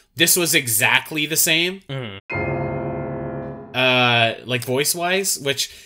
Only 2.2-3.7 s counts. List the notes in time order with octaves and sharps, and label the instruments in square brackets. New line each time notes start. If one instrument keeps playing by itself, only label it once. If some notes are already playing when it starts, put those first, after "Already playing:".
[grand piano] D1 G1 C#2 F4 C7 D#7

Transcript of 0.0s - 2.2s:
this was exactly the same Mhm.